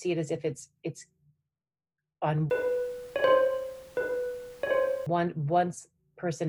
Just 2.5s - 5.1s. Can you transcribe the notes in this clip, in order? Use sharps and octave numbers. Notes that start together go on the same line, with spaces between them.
B4
C#5
C5
B4
C#5
C5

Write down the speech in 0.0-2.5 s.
see it as if it's it's on